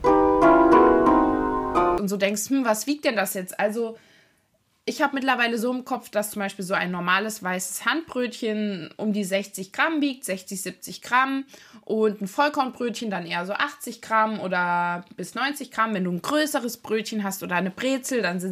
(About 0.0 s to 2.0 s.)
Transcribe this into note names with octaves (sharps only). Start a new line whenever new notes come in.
D#4 G4 B4
G3 C#4 E4 F4
G#3 B3 F#4 A#4
C4 D#4
F3 D5 D#6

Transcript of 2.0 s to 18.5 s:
und so denkst, hm, was wiegt denn das jetzt? Also, ich habe mittlerweile so im Kopf, dass zum Beispiel so ein normales weißes Handbrötchen um die 60 Gramm wiegt, 60, 70 Gramm und ein Vollkornbrötchen dann eher so 80 Gramm oder bis 90 Gramm. Wenn du ein größeres Brötchen hast oder eine Brezel, dann sind